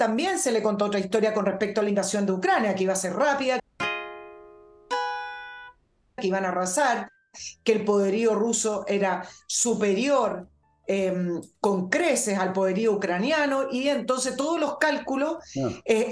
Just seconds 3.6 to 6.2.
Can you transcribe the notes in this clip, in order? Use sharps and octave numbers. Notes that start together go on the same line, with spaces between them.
F4 G#4 D#5
B4 G#5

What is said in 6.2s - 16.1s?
que iban a arrasar, que el poderío ruso era superior em, con creces al poderío ucraniano y entonces todos los cálculos ah. eh,